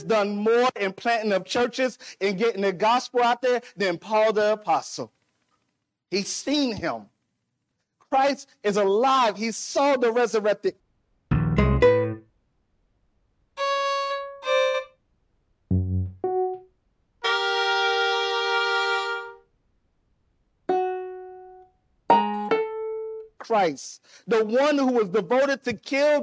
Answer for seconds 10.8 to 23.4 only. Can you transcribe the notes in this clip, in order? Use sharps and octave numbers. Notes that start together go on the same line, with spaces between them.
A#1 D#2
C2 F#3 G#3
A2 B4
C#5
C5 D5
F#2
F#4
G4 A#4
F#4
G#3 A#5
A4